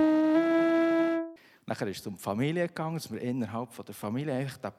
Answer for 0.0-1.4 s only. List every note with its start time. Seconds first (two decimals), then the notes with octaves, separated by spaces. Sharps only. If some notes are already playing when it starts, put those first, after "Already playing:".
Already playing: D#4
0.35 E4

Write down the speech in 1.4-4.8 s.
Nachher ist es um die Familie gegangen, dass wir innerhalb von der Familie eigentlich den